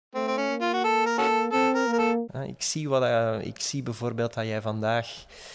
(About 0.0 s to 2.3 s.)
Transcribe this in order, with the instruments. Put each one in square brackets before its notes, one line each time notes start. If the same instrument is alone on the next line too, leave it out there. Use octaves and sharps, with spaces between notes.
[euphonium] A3 [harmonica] C4
[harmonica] C4
C#4
[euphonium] A#3
[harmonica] F4
F#4
A4
A#4
C#4 F#4 A4
[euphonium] C4 [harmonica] A4
[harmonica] A#4
[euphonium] A#3
[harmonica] A#4
A4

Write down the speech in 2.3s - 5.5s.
Hè, ik, zie wat, uh, ik zie bijvoorbeeld dat jij vandaag...